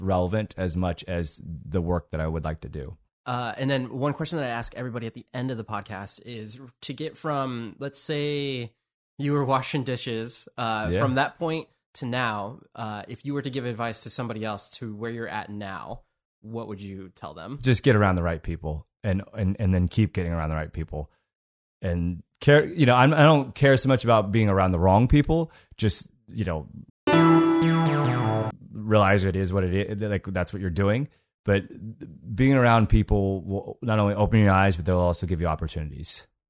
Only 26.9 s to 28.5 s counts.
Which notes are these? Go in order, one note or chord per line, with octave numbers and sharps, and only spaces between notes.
D4
E3 E4
E3
D3
B2
A2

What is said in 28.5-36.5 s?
realize it is what it is like that's what you're doing. But being around people will not only open your eyes but they'll also give you opportunities.